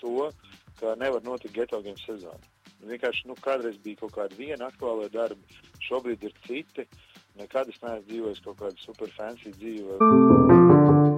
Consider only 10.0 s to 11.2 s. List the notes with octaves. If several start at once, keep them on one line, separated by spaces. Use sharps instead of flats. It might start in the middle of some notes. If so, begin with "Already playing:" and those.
Already playing: A3 D6
C3
E1
F3
D3
D3